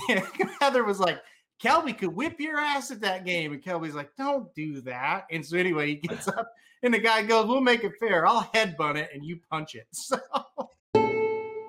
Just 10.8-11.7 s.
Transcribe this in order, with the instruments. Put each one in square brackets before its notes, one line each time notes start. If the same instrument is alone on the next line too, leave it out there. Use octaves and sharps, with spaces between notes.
[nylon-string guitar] A4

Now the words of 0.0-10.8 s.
Heather was like, "Kelby could whip your ass at that game," and Kelby's like, "Don't do that." And so anyway, he gets up, and the guy goes, "We'll make it fair. I'll headbutt it, and you punch it." So,